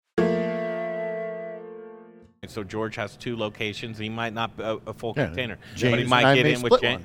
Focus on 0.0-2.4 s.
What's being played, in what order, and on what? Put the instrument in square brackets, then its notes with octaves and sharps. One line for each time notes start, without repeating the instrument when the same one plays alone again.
[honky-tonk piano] F3 A3 A#3 [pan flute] E5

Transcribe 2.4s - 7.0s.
Yep. So George has two locations. He might not be a, a full Yeah. container, but James he might I get may in with split Jan- one.